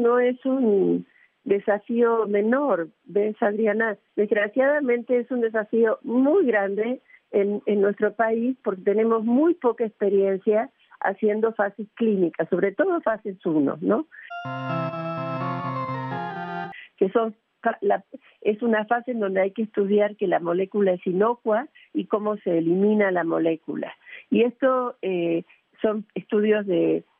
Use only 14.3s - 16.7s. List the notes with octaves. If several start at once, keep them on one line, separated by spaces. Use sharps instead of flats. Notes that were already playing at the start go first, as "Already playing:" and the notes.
Already playing: F5
C3
E3 E5
E3
E5
C3
F3 C#5
C#5
C3
C5
C3
A#4
F3 G#4
G4
F3
G4